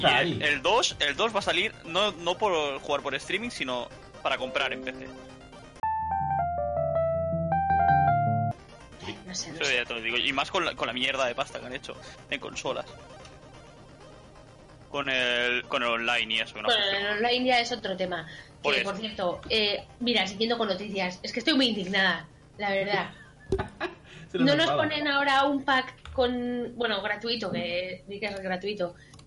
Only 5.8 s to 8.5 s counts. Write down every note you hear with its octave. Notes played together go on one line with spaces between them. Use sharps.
E2 A5
E2
G5
D3
G5
E2 F5
E2 D5
D3 E5
F2 E5
F2
E3
E2 G5
E2 G5
F5
D3 G5
A2 F5
A2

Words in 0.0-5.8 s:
ahí? El 2, el 2 va a salir no, no por jugar por streaming, sino para comprar en PC.